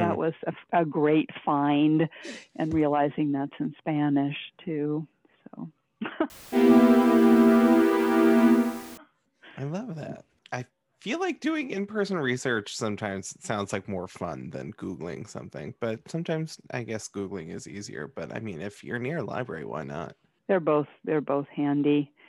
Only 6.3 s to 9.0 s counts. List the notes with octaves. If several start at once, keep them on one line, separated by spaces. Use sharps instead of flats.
A#3 B3 E4 G4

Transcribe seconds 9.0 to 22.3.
I love that. I feel like doing in-person research sometimes sounds like more fun than googling something, but sometimes I guess googling is easier. But I mean, if you're near a library, why not? they're both they're both handy.